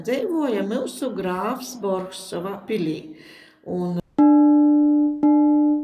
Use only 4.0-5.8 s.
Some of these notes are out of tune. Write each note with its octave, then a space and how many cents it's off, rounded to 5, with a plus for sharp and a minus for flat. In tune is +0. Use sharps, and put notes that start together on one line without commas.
D4 +15
D4 +25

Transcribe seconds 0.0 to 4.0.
dzīvoja mūsu grāfs Borgs savā pilī. Un